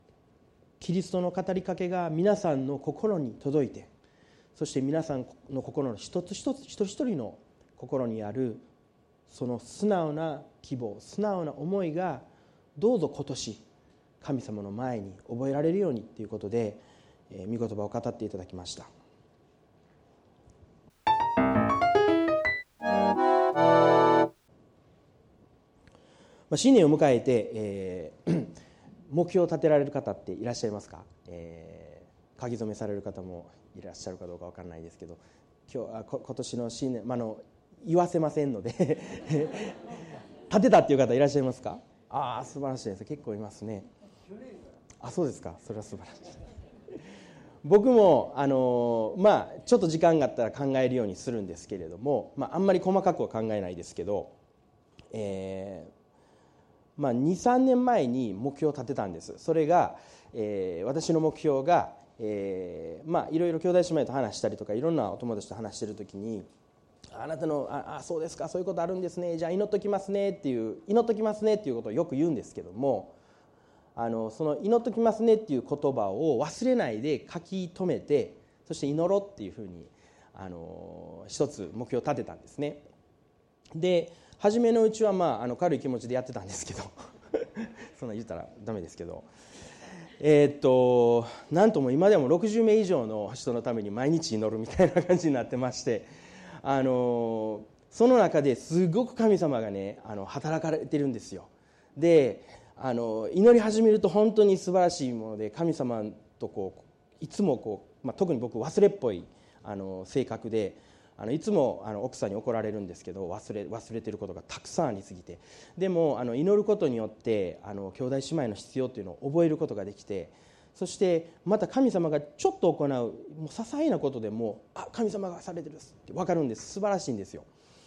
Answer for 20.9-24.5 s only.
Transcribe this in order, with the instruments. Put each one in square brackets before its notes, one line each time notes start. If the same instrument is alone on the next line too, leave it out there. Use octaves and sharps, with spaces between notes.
[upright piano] A5
A#5
C2
A1
C#6
F5
G#4
E4
D#5
B6
[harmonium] G2 A#3 D#4 G#5
C4 E4 F#4
B2 E3 E4 A4 D5 F#5